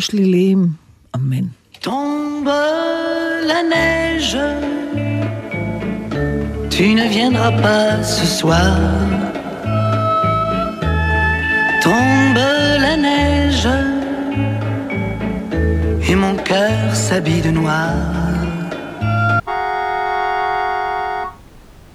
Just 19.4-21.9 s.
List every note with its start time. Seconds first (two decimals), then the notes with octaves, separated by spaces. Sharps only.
19.47 F#4 G#4 F5 A#5 C#6